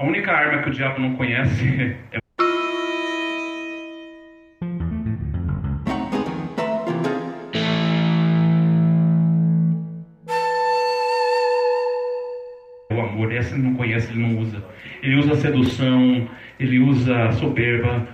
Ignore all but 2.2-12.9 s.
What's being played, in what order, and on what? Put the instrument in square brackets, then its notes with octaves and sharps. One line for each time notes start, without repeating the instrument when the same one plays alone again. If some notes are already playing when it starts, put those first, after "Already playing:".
[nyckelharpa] E4 D#5 [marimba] F4 C#6 E6
[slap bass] F3
E2
A3
A2
D2
F2
F#1
C#2
[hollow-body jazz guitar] A3 C4 D#4 C#5 F#5
G#3 B3 C4 D#4 G#4
F2 D#3
A3 B4 E5 A#5 C6
C3 E3 A#3 F4
C4 D4 D#4 G#4 A4 F5
[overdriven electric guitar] E3 A3
[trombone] B4 [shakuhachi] A5